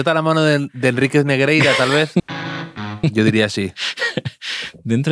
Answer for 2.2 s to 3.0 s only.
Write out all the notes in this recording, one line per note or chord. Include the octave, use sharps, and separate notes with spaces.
C#3 E3
C#3 E3
G#2